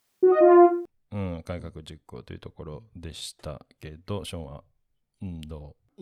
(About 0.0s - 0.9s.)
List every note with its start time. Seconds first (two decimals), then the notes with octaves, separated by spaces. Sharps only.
0.23 F#4
0.31 D#5
0.40 F4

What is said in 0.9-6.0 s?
うん、改革実行というところでしたけど、ショーンは、うん、どう？